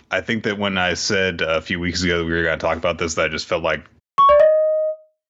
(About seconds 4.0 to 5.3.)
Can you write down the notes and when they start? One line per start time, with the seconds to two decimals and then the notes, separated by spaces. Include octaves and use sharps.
4.18 C#6
4.29 D5
4.40 D#5